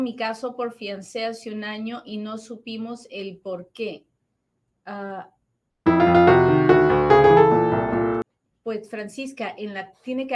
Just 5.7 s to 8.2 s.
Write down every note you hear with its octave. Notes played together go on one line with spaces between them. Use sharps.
F2 E4
F4
F2
F4
C3 F#4
D#3
D2 F#4
D2
C#3 G#4
G#4
E3
A4
A#2
C2
A#2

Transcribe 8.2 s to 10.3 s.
pues Francisca, tiene que